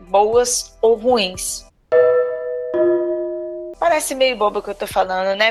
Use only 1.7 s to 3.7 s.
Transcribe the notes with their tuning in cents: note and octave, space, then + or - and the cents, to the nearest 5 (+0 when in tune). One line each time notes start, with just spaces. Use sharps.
B4 +0 D#5 +25
F4 +0 D#5 +0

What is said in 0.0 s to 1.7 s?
boas ou ruins.